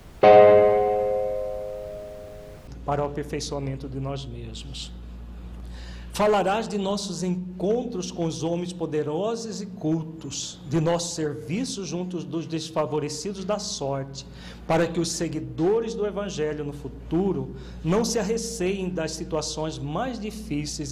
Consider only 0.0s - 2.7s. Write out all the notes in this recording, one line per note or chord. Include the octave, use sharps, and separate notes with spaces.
G#4 C5 D#5 F#5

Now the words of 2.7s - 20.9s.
para o aperfeiçoamento de nós mesmos. Falarás de nossos encontros com os homens poderosos e cultos, de nossos serviços junto dos desfavorecidos da sorte, para que os seguidores do Evangelho no futuro não se arreceiem das situações mais difíceis